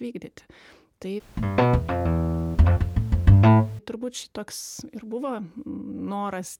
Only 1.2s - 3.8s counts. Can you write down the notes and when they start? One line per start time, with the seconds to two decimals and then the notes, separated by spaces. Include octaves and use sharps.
1.37 A2
1.42 G2
1.58 B2
1.73 E2
1.89 F2
2.05 E2
2.59 E2
2.66 F2
2.80 F2
2.96 A2
3.12 F2
3.27 G2
3.43 A2